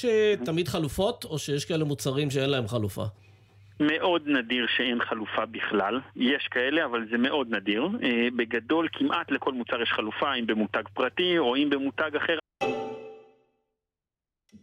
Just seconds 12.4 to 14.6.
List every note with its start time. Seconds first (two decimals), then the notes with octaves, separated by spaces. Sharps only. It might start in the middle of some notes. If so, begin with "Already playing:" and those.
12.61 C4 D4 F#4 A4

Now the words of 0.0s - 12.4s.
אה, תמיד חלופות, או שיש כאלה מוצרים שאין להם חלופה? מאוד נדיר שאין חלופה בכלל, יש כאלה אבל זה מאוד נדיר. אה, בגדול כמעט לכל מוצר יש חלופה, אם במותג פרטי או אם במותג אחר